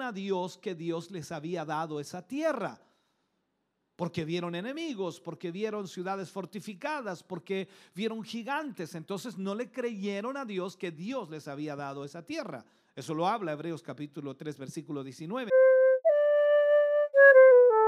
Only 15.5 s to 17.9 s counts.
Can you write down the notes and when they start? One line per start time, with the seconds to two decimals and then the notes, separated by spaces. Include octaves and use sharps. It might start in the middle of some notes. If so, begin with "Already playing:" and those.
Already playing: C5
16.05 E5
16.09 D5
17.15 C#5
17.33 C5
17.51 B4
17.70 A4